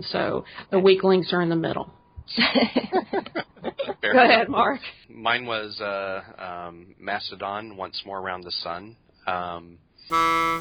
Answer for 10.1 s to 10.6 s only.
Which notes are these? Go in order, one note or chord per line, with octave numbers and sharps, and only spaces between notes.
E3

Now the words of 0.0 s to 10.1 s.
So the weak links are in the middle. Go ahead, Mark. Mine was uh, um, Mastodon, Once More Around the Sun. Um,